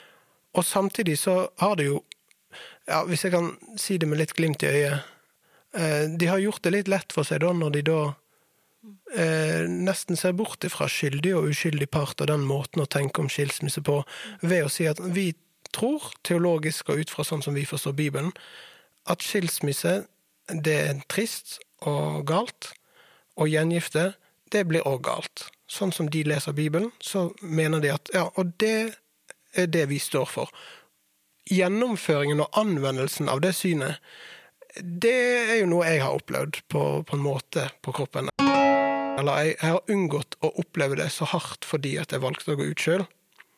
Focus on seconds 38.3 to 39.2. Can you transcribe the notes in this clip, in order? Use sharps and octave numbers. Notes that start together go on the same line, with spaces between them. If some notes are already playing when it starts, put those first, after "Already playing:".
C#4
A#4
E5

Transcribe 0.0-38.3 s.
Og samtidig så har det jo, ja, hvis jeg kan si det med litt glimt i øyet De har gjort det litt lett for seg da, når de da eh, nesten ser bort ifra skyldig og uskyldig part og den måten å tenke om skilsmisse på, ved å si at vi tror, teologisk og ut fra sånn som vi forstår Bibelen, at skilsmisse det er trist og galt, og gjengifte det blir òg galt. Sånn som de leser Bibelen, så mener de at ja, og det er det vi står for. Gjennomføringen og anvendelsen av det synet, det er jo noe jeg har opplevd på, på en måte på kroppen.